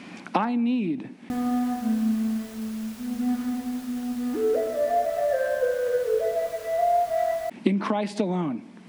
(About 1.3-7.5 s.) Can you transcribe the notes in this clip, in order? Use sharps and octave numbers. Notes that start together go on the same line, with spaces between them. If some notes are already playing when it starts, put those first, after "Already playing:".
Already playing: B3
A3
B3
B3
B3
B3
B3
B3
A4
E5
D5
F5
E5
D5
C5
B4
B4
A4
E5
E5
E5
F5
E5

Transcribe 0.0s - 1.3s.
I need